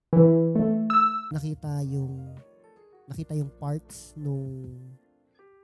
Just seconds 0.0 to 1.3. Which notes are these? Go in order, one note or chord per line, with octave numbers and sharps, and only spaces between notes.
E3
A3
E6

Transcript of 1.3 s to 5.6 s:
nakita yung nakita yung parts nung